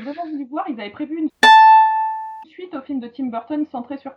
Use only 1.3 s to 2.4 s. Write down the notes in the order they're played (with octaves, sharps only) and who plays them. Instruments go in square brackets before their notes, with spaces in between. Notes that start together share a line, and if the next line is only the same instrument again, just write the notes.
[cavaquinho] A5